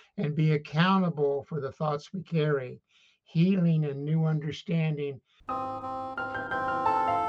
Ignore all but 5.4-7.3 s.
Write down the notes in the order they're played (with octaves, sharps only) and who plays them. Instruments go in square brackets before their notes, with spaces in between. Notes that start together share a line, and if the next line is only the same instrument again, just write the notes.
[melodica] C4 [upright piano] D#6
[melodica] C4
[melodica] C4 [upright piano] F6
[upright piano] G6
[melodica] C4 [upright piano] G6
[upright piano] F6
[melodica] A4 [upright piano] A5
[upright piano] F5